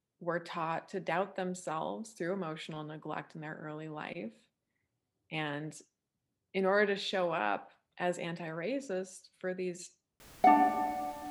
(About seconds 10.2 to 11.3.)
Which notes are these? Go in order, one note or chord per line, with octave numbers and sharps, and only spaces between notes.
D4 F#5